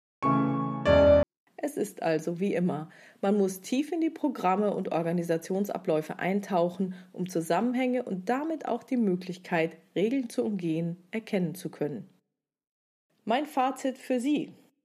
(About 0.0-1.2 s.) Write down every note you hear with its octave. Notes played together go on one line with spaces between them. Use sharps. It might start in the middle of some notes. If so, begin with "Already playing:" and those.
C#3 E3 A3 C#4 C#6
E2 B2 G#3 C#4 D5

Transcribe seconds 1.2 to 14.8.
Es ist also wie immer, man muss tief in die Programme und Organisationsabläufe eintauchen, um Zusammenhänge und damit auch die Möglichkeit, Regeln zu umgehen, erkennen zu können. Mein Fazit für Sie.